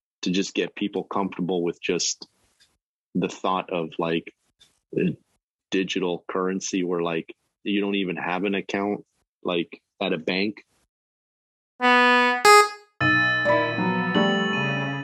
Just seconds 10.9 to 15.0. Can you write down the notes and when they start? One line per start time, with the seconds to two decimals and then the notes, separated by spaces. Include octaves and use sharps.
11.82 B3
12.45 G#4
13.01 B1 E6 A6 D#7
13.45 A#2 D#3 E4 D5 B5
13.78 F3 F#3 B3
14.15 G3 A3 D4 F#7
14.53 C#3 D#7